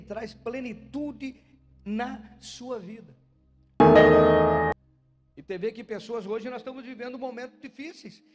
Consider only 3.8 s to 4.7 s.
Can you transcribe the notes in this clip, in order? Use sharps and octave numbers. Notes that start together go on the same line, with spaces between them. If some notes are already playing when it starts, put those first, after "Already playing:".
Already playing: E2 D#3 A3 G#5
D#5